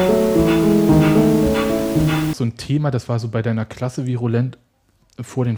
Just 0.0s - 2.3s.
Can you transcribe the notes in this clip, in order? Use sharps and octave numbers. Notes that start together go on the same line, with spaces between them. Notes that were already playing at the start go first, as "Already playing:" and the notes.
Already playing: F#3
A3
E3
G#3
D#3
A3
C#4
E4
D#3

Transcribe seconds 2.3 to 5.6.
so ein Thema, das war so bei deiner Klasse virulent vor den